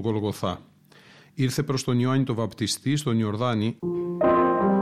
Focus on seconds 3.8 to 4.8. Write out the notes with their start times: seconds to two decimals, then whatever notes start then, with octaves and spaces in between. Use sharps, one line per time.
3.82 F3
4.21 C4 F4 A#4 D#5
4.60 G3